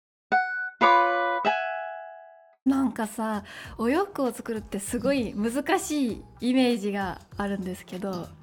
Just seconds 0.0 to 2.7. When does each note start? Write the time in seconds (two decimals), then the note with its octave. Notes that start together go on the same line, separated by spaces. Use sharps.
0.32 F#5
0.81 F4 B4 C#5 D6
1.45 E5 F#5 G#5